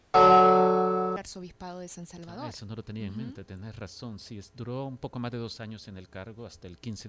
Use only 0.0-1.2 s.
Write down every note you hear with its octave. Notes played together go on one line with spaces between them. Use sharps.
D3 F#3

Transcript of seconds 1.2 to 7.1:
arzobispado de San Salvador. Ah, eso no lo tenía en mente, tenés razón. Sí, es, duró un poco más de dos años en el cargo, hasta el 15